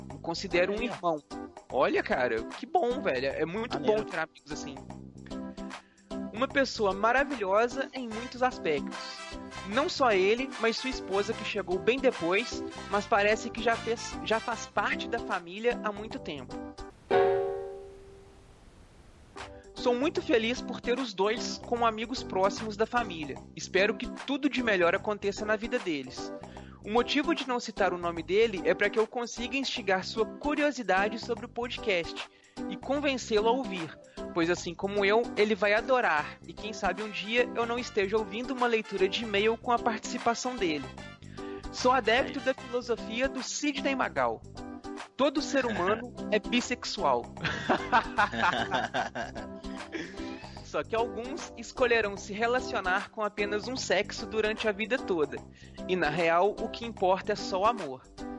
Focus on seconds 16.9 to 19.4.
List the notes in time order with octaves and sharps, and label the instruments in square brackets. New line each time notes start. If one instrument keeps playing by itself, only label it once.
[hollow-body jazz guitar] G4 A#4 C#5 F#5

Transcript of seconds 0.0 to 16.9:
O considero um irmão. Olha, cara, que bom, velho. É muito bom ter amigos assim. Uma pessoa maravilhosa em muitos aspectos. Não só ele, mas sua esposa que chegou bem depois, mas parece que já, fez, já faz parte da família há muito tempo.